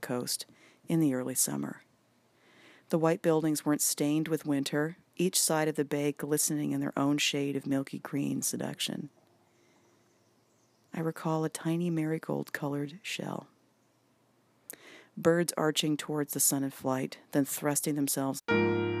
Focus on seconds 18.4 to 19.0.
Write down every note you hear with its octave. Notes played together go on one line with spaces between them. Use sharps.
G#2 F3 A#3 A#4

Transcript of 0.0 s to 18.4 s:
coast in the early summer. The white buildings weren't stained with winter, each side of the bay glistening in their own shade of milky green seduction. I recall a tiny marigold colored shell. Birds arching towards the sun in flight, then thrusting themselves